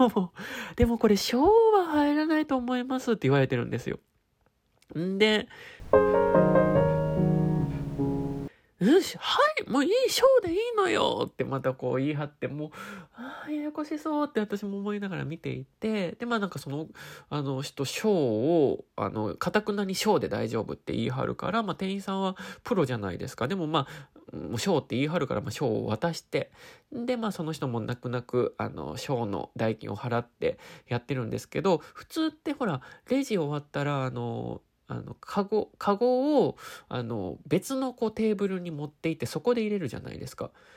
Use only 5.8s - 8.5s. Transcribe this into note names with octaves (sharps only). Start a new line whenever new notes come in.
F#2 G#4 C5
A#4 C#5
D#3 F#3 C5 D#5
C5 D#5
D#2 A#4 C#5
D#3 F#3
C#2
C#3 F3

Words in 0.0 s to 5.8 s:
でもこれ、小は入らないと思いますって言われてるんですよ。んで、